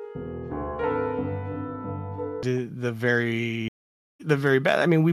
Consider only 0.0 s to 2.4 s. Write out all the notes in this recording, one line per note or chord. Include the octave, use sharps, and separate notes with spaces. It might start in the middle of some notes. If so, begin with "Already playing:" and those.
Already playing: G#4 A#4
E1
D2 D3
A#4
G#1 A4 B4
G2 D3
G#1
G2 D3
A4 B4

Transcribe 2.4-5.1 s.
the very the very best. I mean, we